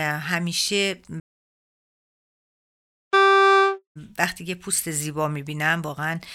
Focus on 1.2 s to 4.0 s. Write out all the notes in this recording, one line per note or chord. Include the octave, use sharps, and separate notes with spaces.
G4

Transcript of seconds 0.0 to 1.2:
همیشه